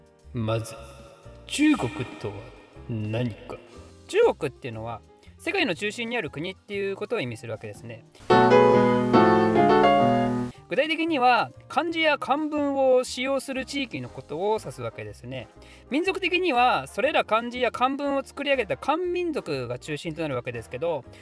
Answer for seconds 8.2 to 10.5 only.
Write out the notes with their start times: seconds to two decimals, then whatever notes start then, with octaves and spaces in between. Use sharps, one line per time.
8.30 B2 F#3 A3 F#4 A4
8.50 G#4 B4
8.71 B2 G#3
9.13 A2 F3 A3 F#4 A4
9.55 D3 G#3 F4 G#4
9.69 F#4 A4
9.83 C#5 F5
9.98 B2 G#3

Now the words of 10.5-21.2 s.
具体的には漢字や漢文を使用する地域のことを指すわけですね民族的にはそれら漢字や漢文を作り上げた漢民族が中心となるわけですけど